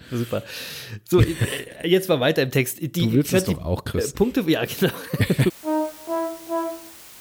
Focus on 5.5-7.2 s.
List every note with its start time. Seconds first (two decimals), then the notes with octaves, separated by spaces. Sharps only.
5.66 D#4
6.08 E4
6.49 E4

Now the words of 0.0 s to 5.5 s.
Super. So, jetzt mal weiter im Text. Die, du willst es doch auch, Chris. Punkte, ja, genau.